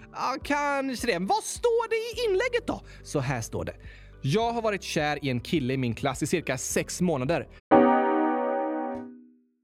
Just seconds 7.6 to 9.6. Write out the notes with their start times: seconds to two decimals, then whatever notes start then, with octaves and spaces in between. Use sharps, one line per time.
7.71 B3 C#4 D#4 G4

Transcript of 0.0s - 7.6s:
Ja, kanske det. Vad står det i inlägget då? Så här står det. Jag har varit kär i en kille i min klass i cirka sex månader.